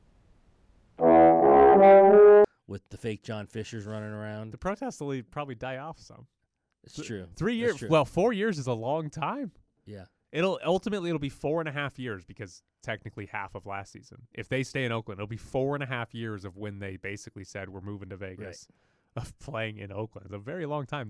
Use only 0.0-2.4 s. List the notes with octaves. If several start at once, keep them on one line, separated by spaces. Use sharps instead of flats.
E2
C#2
G3
G#3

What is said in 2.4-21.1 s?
with the fake John Fishers running around. The protests will probably die off some. It's true. Three years. true. Well, four years is a long time. yeah. It'll ultimately it'll be four and a half years because technically half of last season. If they stay in Oakland, it'll be four and a half years of when they basically said we're moving to Vegas, of playing in Oakland. It's a very long time.